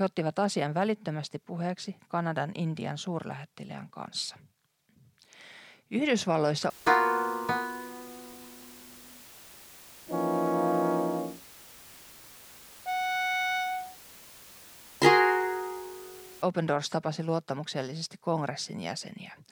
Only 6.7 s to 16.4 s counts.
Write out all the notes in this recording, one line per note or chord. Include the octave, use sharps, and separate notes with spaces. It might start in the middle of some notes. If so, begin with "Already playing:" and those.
A#3 B3 F4 F#4
B3
E3 F3 A#3 C#4 D#4
F#5
F#4 G#4 A#4 C6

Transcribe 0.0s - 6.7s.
ottivat asian välittömästi puheeksi Kanadan Indian suurlähettilään kanssa. Yhdysvalloissa